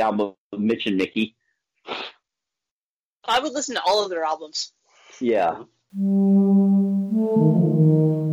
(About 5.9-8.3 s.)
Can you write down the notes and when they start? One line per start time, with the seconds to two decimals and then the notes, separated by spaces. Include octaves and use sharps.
5.93 G3
7.09 A3
7.38 D#3
7.52 F3
7.67 D#3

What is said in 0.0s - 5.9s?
album of Mitch and Nicky. I would listen to all of their albums. Yeah,